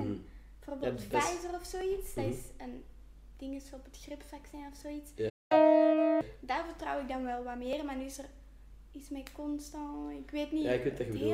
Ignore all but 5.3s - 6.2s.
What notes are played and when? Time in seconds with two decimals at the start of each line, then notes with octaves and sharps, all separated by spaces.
5.51 D#4 F#5
5.56 E5
5.97 E5